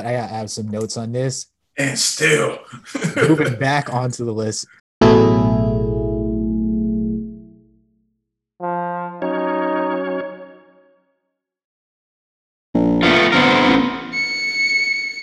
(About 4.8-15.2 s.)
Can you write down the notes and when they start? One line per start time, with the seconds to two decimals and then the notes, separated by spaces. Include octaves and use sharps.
5.01 A1 B2 F#3 A3 E4 G#4
8.61 F3
9.22 F#3 C#4 D#4 C#5
12.74 A#1
13.03 A3 B3 F4
13.32 G1 B3 C4 A#4
13.67 A1
14.14 C#7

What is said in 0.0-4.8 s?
I I have some notes on this. And still, Moving back onto the list,